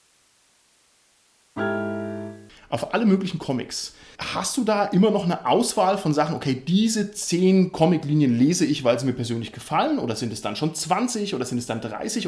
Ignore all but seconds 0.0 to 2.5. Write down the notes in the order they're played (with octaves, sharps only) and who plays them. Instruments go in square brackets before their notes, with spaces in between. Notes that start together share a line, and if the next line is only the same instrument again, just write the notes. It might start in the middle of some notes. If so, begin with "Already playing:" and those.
[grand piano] G#2 E4 G4 A4 F6 G#6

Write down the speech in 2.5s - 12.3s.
auf alle möglichen Comics, hast du da immer noch eine Auswahl von Sachen, okay, diese zehn Comiclinien lese ich, weil sie mir persönlich gefallen? Oder sind es dann schon 20 oder sind es dann 30?